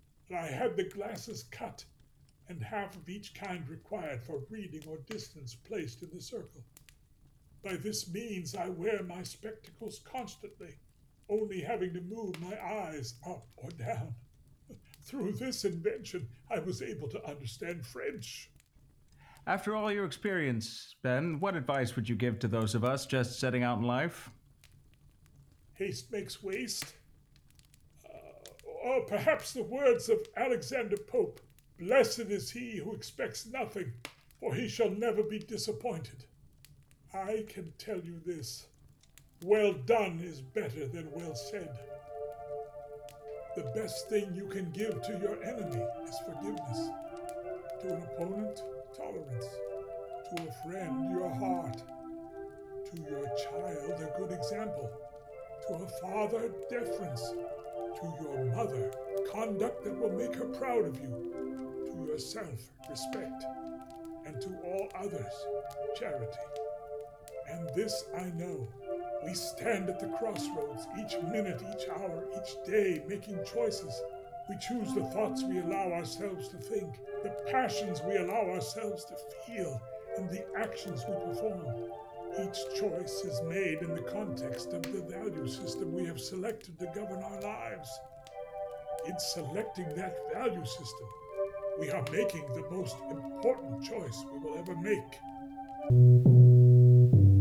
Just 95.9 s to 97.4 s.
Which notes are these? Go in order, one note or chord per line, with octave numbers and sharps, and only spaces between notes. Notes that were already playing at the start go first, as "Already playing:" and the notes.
Already playing: B2
B2
G2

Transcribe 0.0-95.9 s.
I had the glasses cut, and half of each kind required for reading or distance placed in the circle. By this means I wear my spectacles constantly, only having to move my eyes up or down. Through this invention, I was able to understand French. After all your experience, Ben, what advice would you give to those of us just setting out in life? Haste makes waste. Uh, or perhaps the words of Alexander Pope Blessed is he who expects nothing, for he shall never be disappointed. I can tell you this well done is better than well said. The best thing you can give to your enemy is forgiveness. To an opponent, tolerance. To a friend, your heart. To your child, a good example. To a father, deference. To your mother, conduct that will make her proud of you. To yourself, respect. And to all others, charity. And this I know we stand at the crossroads each minute, each hour, each day, making choices. We choose the thoughts we allow ourselves to think, the passions we allow ourselves to feel, and the actions we perform. Each choice is made in the context of the value system we have selected to govern our lives. In selecting that value system, we are making the most important choice we will ever make.